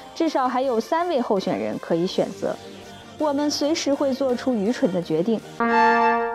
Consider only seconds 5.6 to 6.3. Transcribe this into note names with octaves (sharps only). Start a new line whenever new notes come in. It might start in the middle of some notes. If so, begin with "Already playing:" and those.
Already playing: A#3
A5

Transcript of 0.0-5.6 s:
至少还有三位候选人可以选择。我们随时会做出愚蠢的决定，